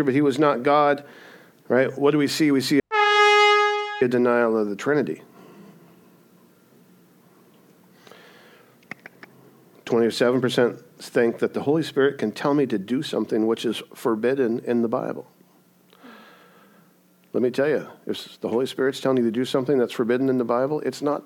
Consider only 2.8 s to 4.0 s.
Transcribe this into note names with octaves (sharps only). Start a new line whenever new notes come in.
G#4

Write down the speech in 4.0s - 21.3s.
a denial of the Trinity. 27% think that the Holy Spirit can tell me to do something which is forbidden in the Bible. Let me tell you, if the Holy Spirit's telling you to do something that's forbidden in the Bible, it's not